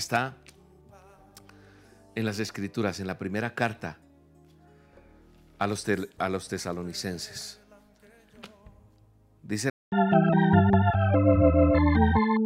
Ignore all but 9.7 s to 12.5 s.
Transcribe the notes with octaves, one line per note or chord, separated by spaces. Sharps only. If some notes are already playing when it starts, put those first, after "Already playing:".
G3 F5 A5
E3 E5 G5
G3 G5 A#5
G2 F5 A5
G2 F5 A5
G2 E5 G5
D5
D4 C5 E5
E2
D4
E2 A5 C6
A3 G5 A#5
A3 A5 C6